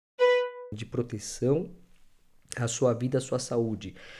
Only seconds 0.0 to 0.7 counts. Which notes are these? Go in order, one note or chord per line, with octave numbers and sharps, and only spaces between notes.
B4